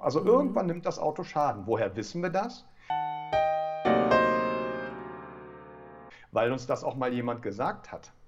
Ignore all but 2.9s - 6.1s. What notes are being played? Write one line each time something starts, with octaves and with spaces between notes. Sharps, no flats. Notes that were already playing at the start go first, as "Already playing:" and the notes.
Already playing: D#3 F#5 A5
D#5 G5
D2 C3 F#3 A#3 D#4 D5 F#5
C5 D#5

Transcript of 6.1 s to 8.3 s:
Weil uns das auch mal jemand gesagt hat.